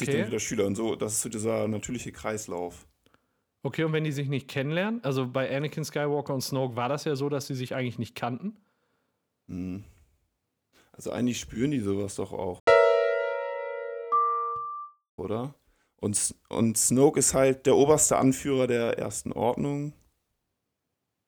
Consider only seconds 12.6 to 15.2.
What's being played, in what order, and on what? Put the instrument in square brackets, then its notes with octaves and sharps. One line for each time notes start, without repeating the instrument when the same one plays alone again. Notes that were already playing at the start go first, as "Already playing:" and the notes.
[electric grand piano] A#4 E5 [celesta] B4 C#5
[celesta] D6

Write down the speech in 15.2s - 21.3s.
oder? Und, und Snoke ist halt der oberste Anführer der ersten Ordnung.